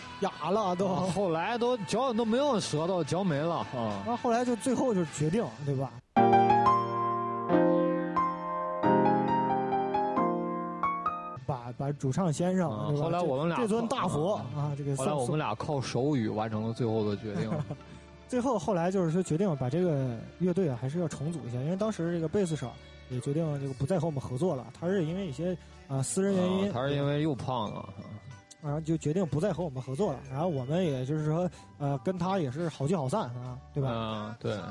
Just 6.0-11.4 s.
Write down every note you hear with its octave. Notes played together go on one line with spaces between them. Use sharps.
A#2 G3 A#3 G5
G5
G#5
C6
F3 C4 D#4
C6
C3 F3 G#3 D#4 A#5
G#5
A#5
G5
G5
G#5
F3 A#3 D#4 C6
C#6
D#6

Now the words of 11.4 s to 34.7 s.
把把主唱先生，啊？后来我们俩这尊大佛啊啊，这个后来我们俩靠手语完成了最后的决定。最后后来就是说决定把这个乐队啊还是要重组一下，因为当时这个贝斯手也决定这个不再和我们合作了，他是因为一些啊、私人原因，啊他是因为又胖了。然后就决定不再和我们合作了。然后我们也就是说，呃，跟他也是好聚好散啊，对吧？嗯，对。